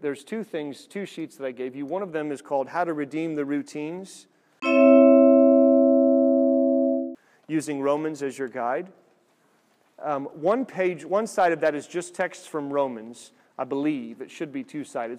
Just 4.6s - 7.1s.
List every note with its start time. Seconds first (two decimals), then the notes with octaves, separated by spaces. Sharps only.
4.62 C4 E4 C#5 E5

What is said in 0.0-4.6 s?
There's two things, two sheets that I gave you. One of them is called How to Redeem the Routines,